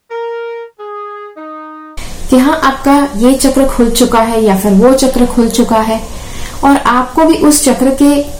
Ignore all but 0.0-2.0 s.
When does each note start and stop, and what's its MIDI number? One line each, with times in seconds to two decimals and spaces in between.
0.11 0.64 70
0.80 1.31 68
1.37 1.93 63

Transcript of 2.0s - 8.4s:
कि हाँ आपका ये चक्र खुल चुका है या फिर वो चक्र खुल चुका है और आपको भी उस चक्र के